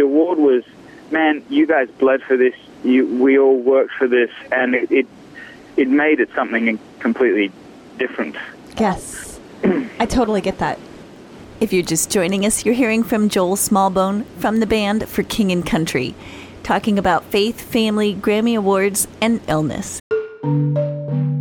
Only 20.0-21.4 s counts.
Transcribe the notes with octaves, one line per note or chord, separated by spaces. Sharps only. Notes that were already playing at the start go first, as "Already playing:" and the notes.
A4
D3 B3 D4
D5
D3 F#3 B3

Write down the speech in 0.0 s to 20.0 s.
award was, man, you guys bled for this. You we all worked for this, and it it, it made it something completely different. Yes. I totally get that. If you're just joining us, you're hearing from Joel Smallbone from the band For King and Country, talking about faith, family, Grammy Awards, and illness